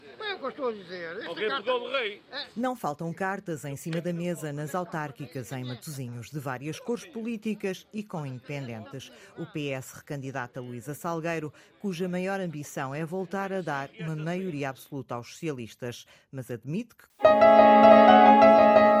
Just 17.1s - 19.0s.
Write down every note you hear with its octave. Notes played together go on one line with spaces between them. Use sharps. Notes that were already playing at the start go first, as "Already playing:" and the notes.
A3 C#4 G#4 D#5
E5
D#5
E5
D#5
F#5
G#5
E5
D#5
D#5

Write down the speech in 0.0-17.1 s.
Bem, é o que eu estou a dizer. Alguém pegou do rei. Não faltam cartas em cima da mesa nas autárquicas em Matosinhos, de várias cores políticas e com independentes. O PS recandidata Luísa Salgueiro, cuja maior ambição é voltar a dar uma maioria absoluta aos socialistas, mas admite que